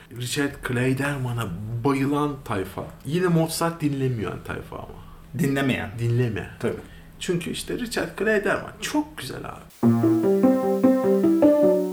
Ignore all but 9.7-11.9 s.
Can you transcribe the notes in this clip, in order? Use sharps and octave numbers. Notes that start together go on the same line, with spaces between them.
A#2
E4
G3
C4
G3
C4
G3
E4
D4
F#3